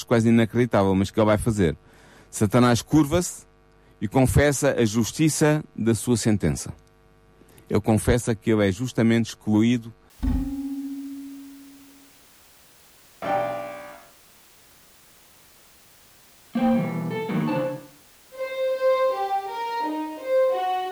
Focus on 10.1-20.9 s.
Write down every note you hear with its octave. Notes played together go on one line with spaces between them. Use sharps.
C4 C#4
B1 D4 G5
A#3 C5 G5
B2 E3 G3
A4
A2 D#3 E3 F#3 G#3 A#3
C#3 E3 D4 C5 A5
C5
C5
G4
A#4
D#4
C5
F#4